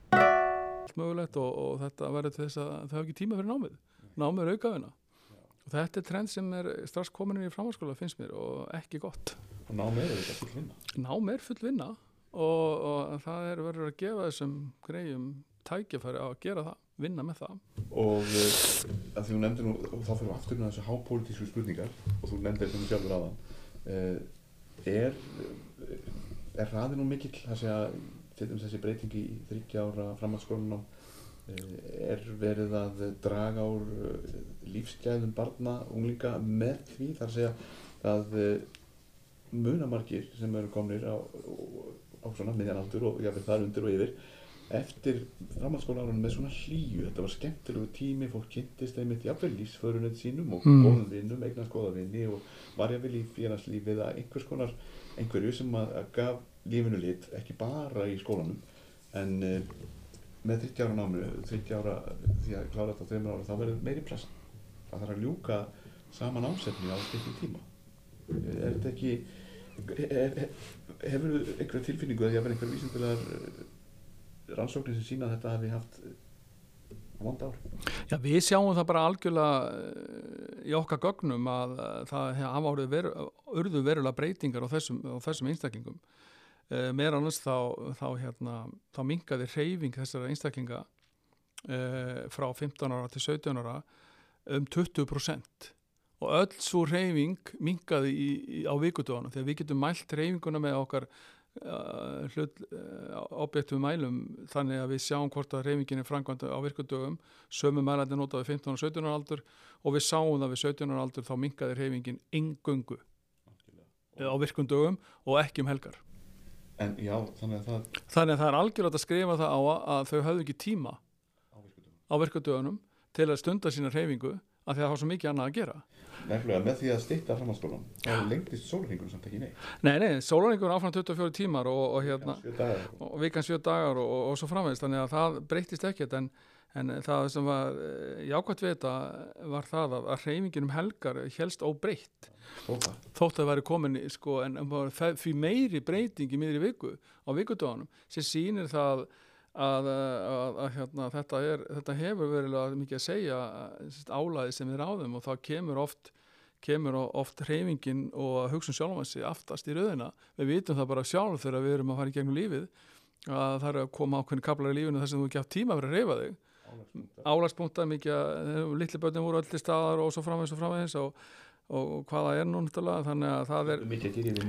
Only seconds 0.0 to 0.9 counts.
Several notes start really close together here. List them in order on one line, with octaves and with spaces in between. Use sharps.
F#4 E5 D5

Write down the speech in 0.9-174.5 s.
allt mögulegt og, og þetta verður þess að þau hafa ekki tíma fyrir námið, námið er aukaðuna og þetta er trend sem er strax komin í framháskóla finnst mér og ekki gott. Og námið er þetta full vinna. Námið er full vinna og, og það er verður að gefa þessum greiðum tækifæri á að gera það vinna með það. Og uh, að því þú nefndir nú og þá fyrir við aftur með þessu hápolítísku spurningar og þú nefndir þetta nú sjálfur aðan uh, er er hraði nú mikill sé að dæmis þessi breytingi í þryggja ára framhaldsskólanum er verið að draga úr eh, lífsgæðum barna, unglinga með því? Þar að segja að munamarkir sem eru komnir á, á svona miðjanaldur og jáfnveg þar undir og yfir eftir framhaldsskólaárunum með svona hlýju. Þetta var skemmtilegu tími, fólk kynntist einmitt jafnveg lífsförunum sínum og Mm. góðum vinnum, eignast góða vinni og var jáfnvel í félagslífið að einhvers konar einhverju sem að, að gaf lífinu lit, ekki bara í skólanum en uh, með 30 ára námi, 30 ára því að klára þetta á 3 ára, þá verður meiri press það þarf að ljúka saman ásefni á styrkjum tíma. Er þetta ekki hefur þú einhverja tilfinningu að ég verði einhverja vísindulegar rannsóknir sem sína að þetta hafi haft vond ár Já, við sjáum það bara algjörlega eh, í okkar gögnum að eh, það hafa orðið veru, urðu verulega breytingar á þessum, á þessum einstaklingum. Meira annars þá, þá, hérna, þá mingaði reyfing þessara einstaklinga frá 15 ára til 17 ára um 20% og öll svo reyfing mingaði í, í, á vikutöðunum þegar við getum mælt reyfinguna með okkar uh, hlut, uh, objektum mælum þannig að við sjáum hvort að reyfingin er framkvæmd á virkudögum. Sömu mælandi notaði 15 og 17 ára aldur og við sáum það við 17 ára aldur þá mingaði reyfingin engöngu á virkundögum og ekki um helgar. En já, þannig að það þannig að það er algjörlega að skrifa það á að þau höfðu ekki tíma á virkudögunum. til að stunda sína reyfingu af því að það var svo mikið annað að gera. Nefnilega með því að styrta framhaldsskólan þá lengtist sólurringur samt ekki neitt. Nei, nei, sólaringur er áfram 24 tímar og, og hérna vikan 7 dagar og, og, og svo framvegist þannig að það breytist ekkert en, en það sem var eh, jákvæmt við þetta var það að, að reyfingin um helgar helst óbreytt. Stópa þótt að væri komin í, sko, en en það- því meiri breyting í miðri viku á vikudaganum sem sýnir það að, að, að hérna, þetta, er, þetta hefur verilega mikið að segja álæði sem við ráðum og þá kemur oft kemur oft hreyfingin og hugsun sjálfum sig aftast í rauðina við vitum það bara sjálf þegar við erum að fara í gegnum lífið að það er að koma ákveðin kaplar í lífinu þar sem þú ekki haft tíma að vera að reyfa þig. Álagspunkta mikið litli börnum voru öll til staðar og svo framvegis og framvegis og, og, og hvaða er nú náttúrulega þannig að það er